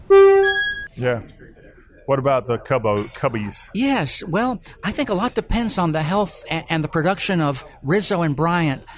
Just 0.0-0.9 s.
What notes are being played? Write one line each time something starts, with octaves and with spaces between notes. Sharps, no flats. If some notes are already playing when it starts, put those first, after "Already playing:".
G4
G#6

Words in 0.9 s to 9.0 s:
Yeah. What about the Cubbo, Cubbies? Yes, well, I think a lot depends on the health and, and the production of Rizzo and Bryant.